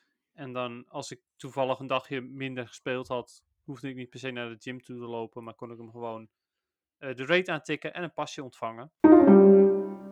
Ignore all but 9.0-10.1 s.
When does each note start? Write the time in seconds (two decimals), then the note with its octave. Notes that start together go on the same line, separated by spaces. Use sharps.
9.04 D#4
9.12 F4
9.20 C#4
9.27 G3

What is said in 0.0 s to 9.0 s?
En dan, als ik toevallig een dagje minder gespeeld had, hoefde ik niet per se naar de gym toe te lopen, maar kon ik hem gewoon eh, de raid aantikken en een pasje ontvangen.